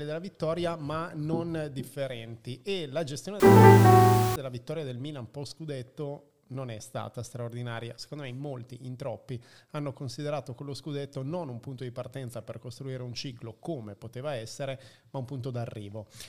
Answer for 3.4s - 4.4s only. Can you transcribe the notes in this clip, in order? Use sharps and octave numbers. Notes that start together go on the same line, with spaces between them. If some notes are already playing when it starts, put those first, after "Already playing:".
A2 G3 B3 G4
A4
G4
F#4